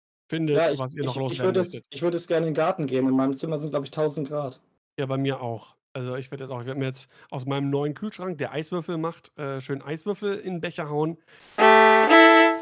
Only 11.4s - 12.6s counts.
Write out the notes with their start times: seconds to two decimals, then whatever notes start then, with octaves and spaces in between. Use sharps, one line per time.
11.58 A3 G4
12.09 E4 A4